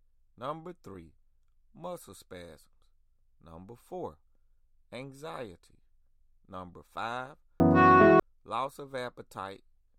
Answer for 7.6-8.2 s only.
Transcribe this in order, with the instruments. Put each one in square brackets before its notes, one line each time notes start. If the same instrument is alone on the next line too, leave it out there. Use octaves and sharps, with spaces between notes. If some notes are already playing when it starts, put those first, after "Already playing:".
Already playing: [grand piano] F#2 E3 B3 E4
[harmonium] F#4
[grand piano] E3 G#3 E4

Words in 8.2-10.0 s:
loss of appetite.